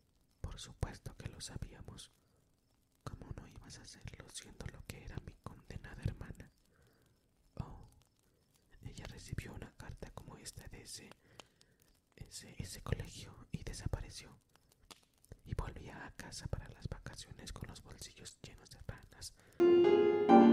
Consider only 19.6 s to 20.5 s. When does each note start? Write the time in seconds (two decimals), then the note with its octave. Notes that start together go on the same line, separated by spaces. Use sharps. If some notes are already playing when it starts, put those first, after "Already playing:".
Already playing: F4
19.84 G#4
20.29 A#2 G3 D4 F4 G5